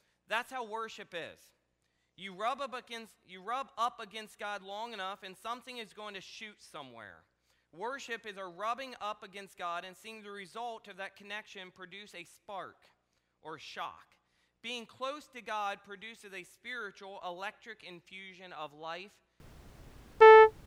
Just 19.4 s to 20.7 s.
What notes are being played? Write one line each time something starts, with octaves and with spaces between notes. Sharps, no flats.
A4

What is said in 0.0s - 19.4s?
that's how worship is. You rub up against, you rub up against God long enough, and something is going to shoot somewhere. Worship is a rubbing up against God and seeing the result of that connection produce a spark or shock. Being close to God produces a spiritual electric infusion of life